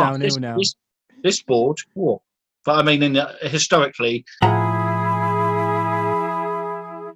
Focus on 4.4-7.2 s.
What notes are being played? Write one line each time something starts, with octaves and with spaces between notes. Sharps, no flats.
A2 F3 E4 G#4 F#5 A#5 B5